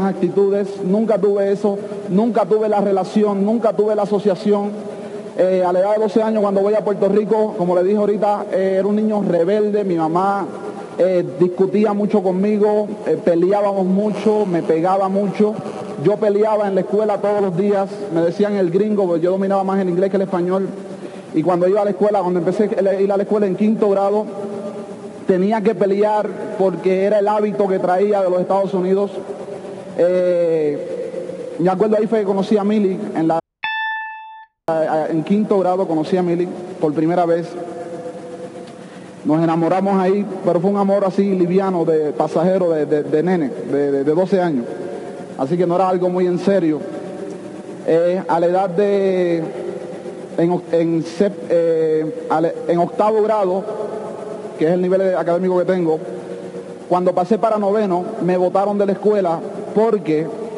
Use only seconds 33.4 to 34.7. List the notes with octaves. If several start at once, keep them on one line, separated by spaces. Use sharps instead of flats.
A5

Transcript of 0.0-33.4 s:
actitudes. Nunca tuve eso, nunca tuve la relación, nunca tuve la asociación. Eh, a la edad de 12 años, cuando voy a Puerto Rico, como le dije ahorita, eh, era un niño rebelde, mi mamá eh, discutía mucho conmigo, peleábamos mucho, me pegaba mucho. Yo peleaba en la escuela todos los días, me decían el gringo, porque yo dominaba más el inglés que el español. Y cuando iba a la escuela, cuando empecé a ir a la escuela en quinto grado, tenía que pelear porque era el hábito que traía de los Estados Unidos. Eh, me acuerdo ahí fue que conocí a Milly,